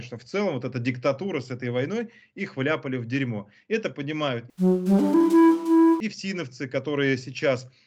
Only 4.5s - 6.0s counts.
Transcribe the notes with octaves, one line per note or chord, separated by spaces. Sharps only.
F#3
G3
D4
E4
E4
E4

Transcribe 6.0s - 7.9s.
и всиновцы, которые сейчас